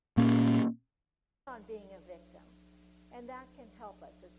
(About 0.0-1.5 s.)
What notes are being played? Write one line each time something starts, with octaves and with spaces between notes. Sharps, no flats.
A#2 A#3 C#4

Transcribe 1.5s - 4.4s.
on being a victim. And that can help us as